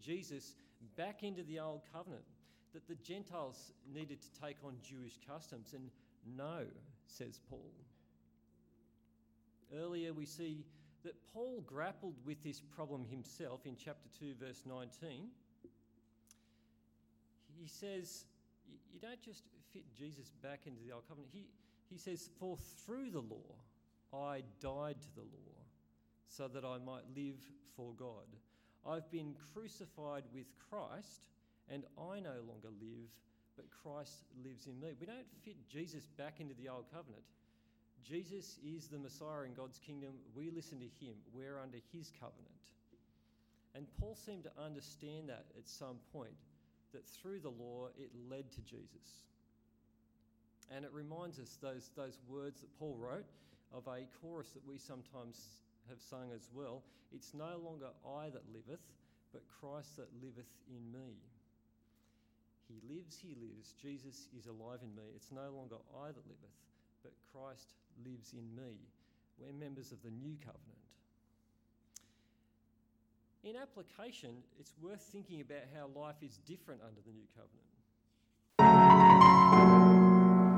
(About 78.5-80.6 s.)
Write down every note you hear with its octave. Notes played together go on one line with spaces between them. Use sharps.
D2 C#3 F#3 A3 A#5
B5
A#5
B5
C6
C2 A#2 F#3 A3 C6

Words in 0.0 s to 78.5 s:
Jesus back into the old covenant, that the Gentiles needed to take on Jewish customs. And no, says Paul. Earlier, we see that Paul grappled with this problem himself in chapter 2, verse 19. He says, You don't just fit Jesus back into the old covenant. He, he says, For through the law I died to the law, so that I might live for God. I've been crucified with Christ, and I no longer live, but Christ lives in me. We don't fit Jesus back into the old covenant. Jesus is the Messiah in God's kingdom. We listen to him. We're under his covenant. And Paul seemed to understand that at some point, that through the law it led to Jesus. And it reminds us those, those words that Paul wrote of a chorus that we sometimes have sung as well. It's no longer I that liveth, but Christ that liveth in me. He lives, he lives. Jesus is alive in me. It's no longer I that liveth, but Christ lives in me. We're members of the new covenant. In application, it's worth thinking about how life is different under the new covenant.